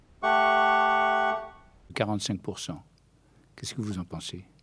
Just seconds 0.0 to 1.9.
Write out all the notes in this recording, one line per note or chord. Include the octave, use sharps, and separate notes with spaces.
A3 G4 F#5 C#6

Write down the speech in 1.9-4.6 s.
45%. Qu'est-ce que vous en pensez?